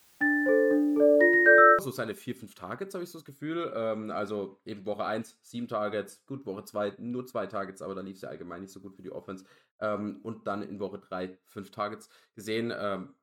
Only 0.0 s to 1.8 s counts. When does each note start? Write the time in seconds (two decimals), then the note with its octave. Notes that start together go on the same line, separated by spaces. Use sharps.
0.21 D4 A6
0.46 A4 C5
0.71 D4
0.96 A4 D5
1.20 F4 A#6
1.33 A#6
1.46 A4 D5 G6
1.58 E6